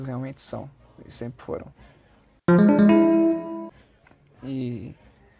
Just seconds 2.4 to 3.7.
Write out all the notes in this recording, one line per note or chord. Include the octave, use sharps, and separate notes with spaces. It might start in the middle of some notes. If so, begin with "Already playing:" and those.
F3
G#3
D4
G#3
E4